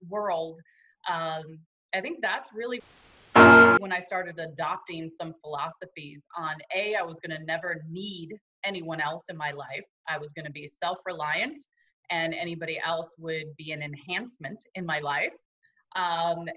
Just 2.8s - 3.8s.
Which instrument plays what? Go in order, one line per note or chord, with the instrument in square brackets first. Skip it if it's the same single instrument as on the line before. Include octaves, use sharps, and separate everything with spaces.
[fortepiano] F#2 A#2 A5 [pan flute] A#4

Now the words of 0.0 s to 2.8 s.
world um, I think that's really